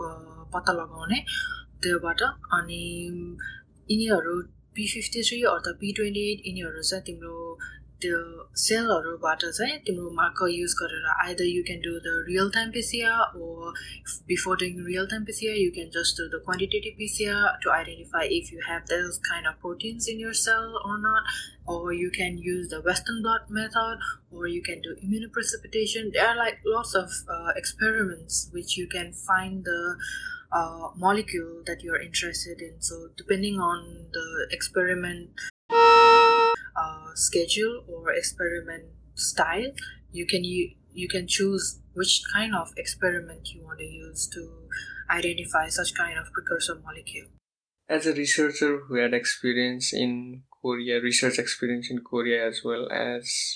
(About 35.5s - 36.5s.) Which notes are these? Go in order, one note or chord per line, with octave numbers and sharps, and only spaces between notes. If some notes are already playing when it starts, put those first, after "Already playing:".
A#4 E6